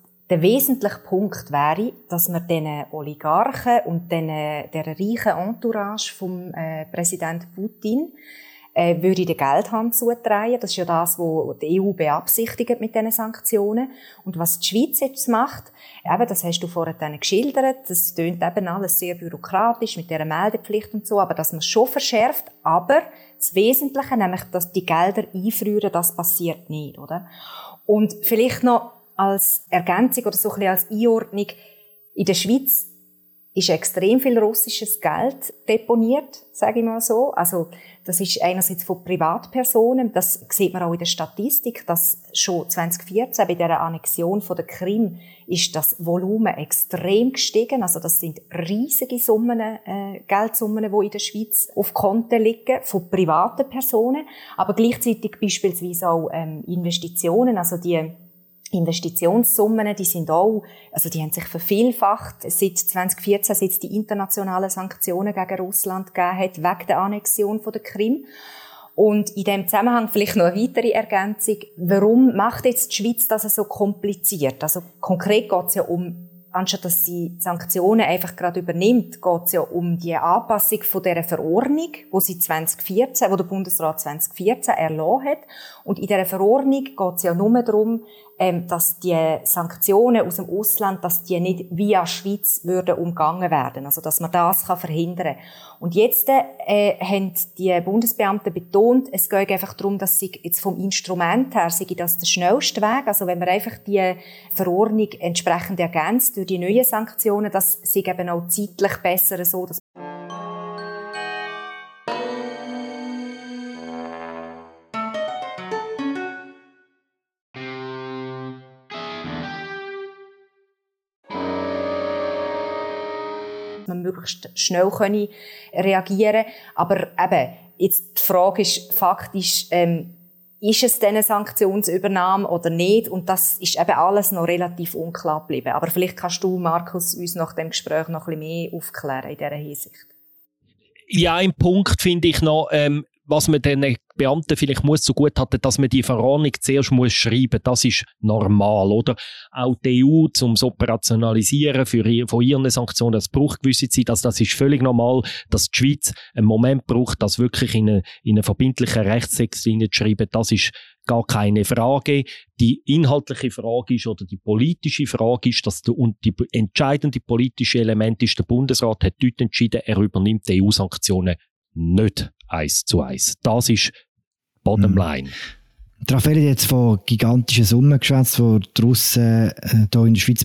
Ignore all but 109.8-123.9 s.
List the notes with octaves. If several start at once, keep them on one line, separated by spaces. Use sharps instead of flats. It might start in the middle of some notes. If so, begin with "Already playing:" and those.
D3 F3
G#3 C#6
G6
E3 D#5 F#5 G#5 G6 F#7
F#5 D6
D3 A#3 B3 F#4 A#4 B4 G6 C#7
E2
A3
D#5
F#5
C5
F#3
A4
C#4
F#4
C3
G#4 E5
E2 D3
G4
F#2 G#3 D4 D#4 C#5 D5 B5